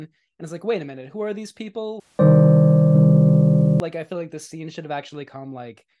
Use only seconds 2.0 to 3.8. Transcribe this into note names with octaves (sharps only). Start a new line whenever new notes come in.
C3 D#3 G3 C5 D5
C3 D#3 G3